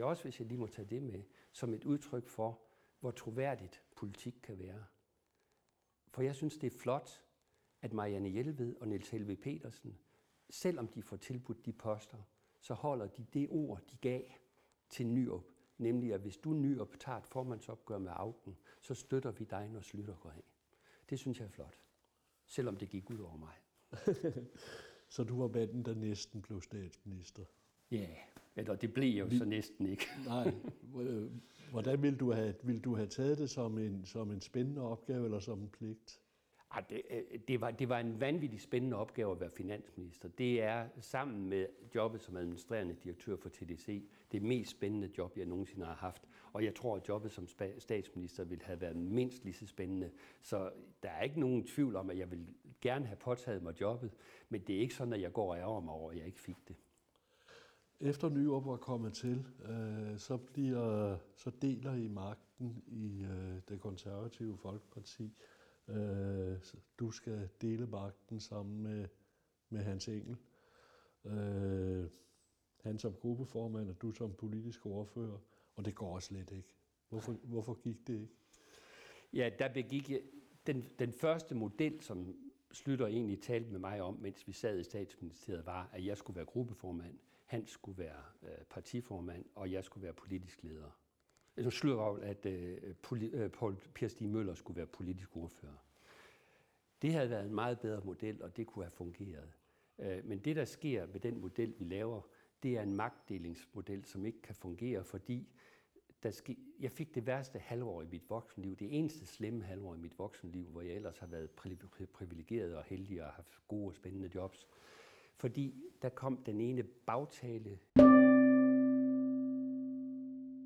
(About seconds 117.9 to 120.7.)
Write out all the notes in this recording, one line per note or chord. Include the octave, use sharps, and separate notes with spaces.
C4 D5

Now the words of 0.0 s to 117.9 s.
også, hvis jeg lige må tage det med, som et udtryk for, hvor troværdigt politik kan være. For jeg synes, det er flot, at Marianne Hjelved og Niels Helve Petersen, selvom de får tilbudt de poster, så holder de det ord, de gav til Nyrup, nemlig at hvis du Nyrup tager et formandsopgør med Augen, så støtter vi dig, når Slytter går af. Det synes jeg er flot, selvom det gik ud over mig. så du var manden, der næsten blev statsminister? Ja, eller det blev jo Vi, så næsten ikke. nej. Hvordan ville du, have, ville du have taget det som en, som en spændende opgave eller som en pligt? Ah, det, øh, det, var, det var en vanvittig spændende opgave at være finansminister. Det er sammen med jobbet som administrerende direktør for TDC det mest spændende job, jeg nogensinde har haft. Og jeg tror, at jobbet som statsminister ville have været mindst lige så spændende. Så der er ikke nogen tvivl om, at jeg vil gerne have påtaget mig jobbet, men det er ikke sådan, at jeg går og ærger mig over, at jeg ikke fik det. Efter Nyrup var kommet til, øh, så, bliver, så deler I magten i øh, det konservative Folkeparti. Øh, du skal dele magten sammen med, med Hans Engel. Øh, han som gruppeformand, og du som politisk ordfører. Og det går slet ikke. Hvorfor, hvorfor gik det ikke? Ja, der begik jeg, den, den første model, som Slytter egentlig talte med mig om, mens vi sad i statsministeriet, var, at jeg skulle være gruppeformand, han skulle være øh, partiformand, og jeg skulle være politisk leder. Nu slutter at øh, øh, Paul Per Stig Møller skulle være politisk ordfører. Det havde været en meget bedre model, og det kunne have fungeret. Øh, men det, der sker med den model, vi laver, det er en magtdelingsmodel, som ikke kan fungere, fordi der ske, jeg fik det værste halvår i mit voksenliv, det eneste slemme halvår i mit voksenliv, hvor jeg ellers har været privilegeret og heldig og haft gode og spændende jobs. Fordi der kom den ene bagtale